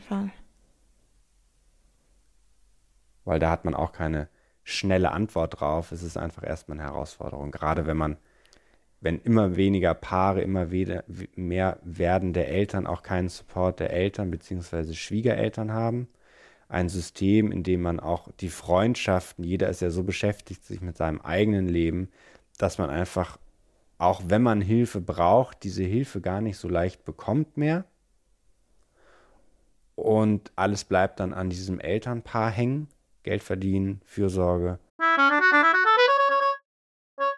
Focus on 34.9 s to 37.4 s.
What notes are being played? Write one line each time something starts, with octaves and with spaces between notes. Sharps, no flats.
E4
C#4
D4
F#4
D4
E4
F#4
A4
B4
C#5
C#5
C#5
C#5
C#5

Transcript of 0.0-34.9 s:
Fall. Weil da hat man auch keine schnelle Antwort drauf. Es ist einfach erstmal eine Herausforderung. Gerade wenn man, wenn immer weniger Paare, immer mehr werdende Eltern auch keinen Support der Eltern bzw. Schwiegereltern haben. Ein System, in dem man auch die Freundschaften, jeder ist ja so beschäftigt sich mit seinem eigenen Leben, dass man einfach auch wenn man Hilfe braucht, diese Hilfe gar nicht so leicht bekommt mehr. Und alles bleibt dann an diesem Elternpaar hängen. Geld verdienen, Fürsorge,